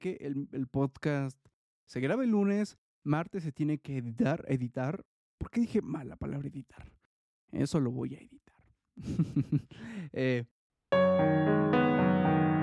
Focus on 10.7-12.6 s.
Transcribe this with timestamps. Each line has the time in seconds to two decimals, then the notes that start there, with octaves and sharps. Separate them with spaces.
10.92 F#2 C#5
11.19 D#3
11.46 G#3
11.73 B3
11.98 F#2
12.25 D#3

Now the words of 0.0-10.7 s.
que el, el, podcast se graba el lunes, martes se tiene que editar, editar. ¿Por qué dije mal la palabra editar? Eso lo voy a editar. eh,